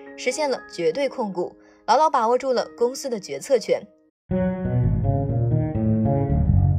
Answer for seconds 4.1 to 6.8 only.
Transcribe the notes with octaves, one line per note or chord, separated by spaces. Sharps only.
F#3
B2
G#1
C#3
A#2
D#3
A2
C#3
D1
F#1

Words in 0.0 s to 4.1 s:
实现了绝对控股，牢牢把握住了公司的决策权。